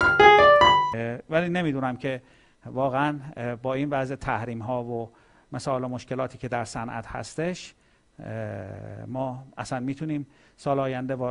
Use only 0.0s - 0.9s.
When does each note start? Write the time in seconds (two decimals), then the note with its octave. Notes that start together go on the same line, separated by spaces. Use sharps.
0.01 F6
0.19 G#4
0.38 D5
0.61 B5